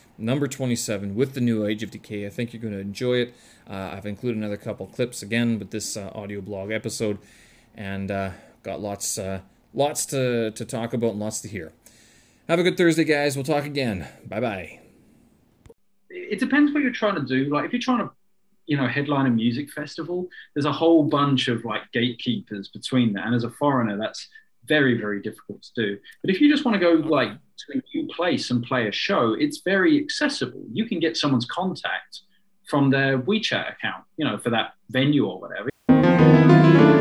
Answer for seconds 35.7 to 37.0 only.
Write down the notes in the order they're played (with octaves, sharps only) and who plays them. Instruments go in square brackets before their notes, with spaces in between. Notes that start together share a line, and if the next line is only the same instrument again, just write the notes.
[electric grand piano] D#3 [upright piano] C4
[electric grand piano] F3
[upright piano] D#3 [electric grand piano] B3
[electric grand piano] E4
[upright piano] F#3 [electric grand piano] F4
[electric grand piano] E4
C#4
[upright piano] A3 [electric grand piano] D4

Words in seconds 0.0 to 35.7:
number 27, with the new Age of Decay. I think you're going to enjoy it. Uh, I've included another couple clips again with this uh, audio blog episode, and got lots, lots to, to talk about and lots to hear. Have a good Thursday, guys. We'll talk again. Bye bye. It depends what you're trying to do. Like, if you're trying to you know headline a music festival there's a whole bunch of like gatekeepers between that and as a foreigner that's very very difficult to do. But if you just want to go like to a new place and play a show it's very accessible. You can get someone's contact from their WeChat account, you know, for that venue or whatever.